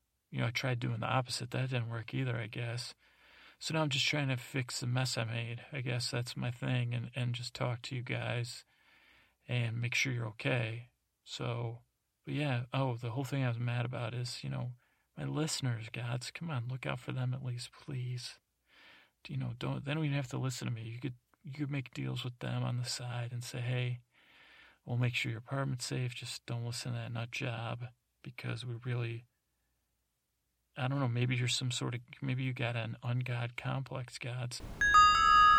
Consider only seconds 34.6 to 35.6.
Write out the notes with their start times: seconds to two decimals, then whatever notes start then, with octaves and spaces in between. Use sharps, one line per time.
34.81 G#6
34.94 D#6
35.15 E6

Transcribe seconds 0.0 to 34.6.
you know, I tried doing the opposite. That didn't work either, I guess. So now I'm just trying to fix the mess I made. I guess that's my thing, and, and just talk to you guys and make sure you're okay. So, but yeah, oh, the whole thing I was mad about is, you know, my listeners, gods, come on, look out for them at least, please. You know, don't, don't even have to listen to me. You could, you could make deals with them on the side and say, hey, We'll make sure your apartment's safe. Just don't listen to that nut job because we really, I don't know, maybe you're some sort of, maybe you got an ungod complex, gods,